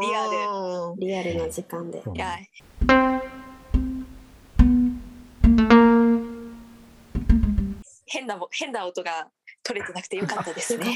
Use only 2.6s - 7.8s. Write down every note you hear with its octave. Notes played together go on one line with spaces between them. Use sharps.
B3
C4
C4
B3
A#3
A3
A#3
B3
A#3
G#3
G3